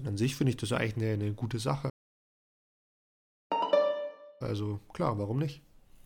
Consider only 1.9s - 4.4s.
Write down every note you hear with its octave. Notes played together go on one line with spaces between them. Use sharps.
A#5
B5
D5